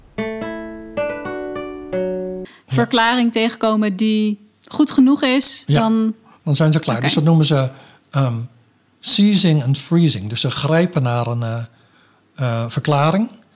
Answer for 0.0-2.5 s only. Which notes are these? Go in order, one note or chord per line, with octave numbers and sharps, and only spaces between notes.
A3
E4
D4
B4
F#4
D5
F#3